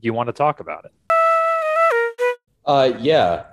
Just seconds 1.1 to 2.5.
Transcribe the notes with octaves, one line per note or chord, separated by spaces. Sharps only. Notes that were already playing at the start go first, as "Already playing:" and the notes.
Already playing: E5
D#5
E5
A#4
B4